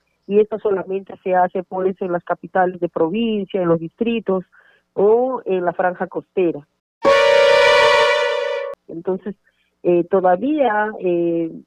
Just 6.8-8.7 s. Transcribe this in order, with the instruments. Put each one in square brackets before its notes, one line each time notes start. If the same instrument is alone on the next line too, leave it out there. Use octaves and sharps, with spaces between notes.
[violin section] A#4 B4 D5 [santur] C#5